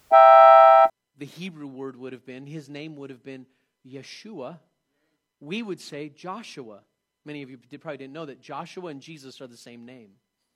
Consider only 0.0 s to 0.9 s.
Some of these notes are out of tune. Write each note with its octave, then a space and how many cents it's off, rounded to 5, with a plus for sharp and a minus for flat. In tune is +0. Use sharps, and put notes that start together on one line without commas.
E5 +0 G5 +0 A#5 +0